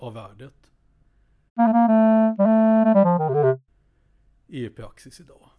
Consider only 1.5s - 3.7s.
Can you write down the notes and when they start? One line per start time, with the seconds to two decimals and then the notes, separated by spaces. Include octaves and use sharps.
1.58 A#3
1.67 A3
1.73 A#3
1.88 A3
2.39 G3
2.46 A3
2.85 A3
2.95 G3
3.04 F3
3.19 D#3
3.29 C3
3.34 D3
3.43 C3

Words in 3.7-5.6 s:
I praxis idag.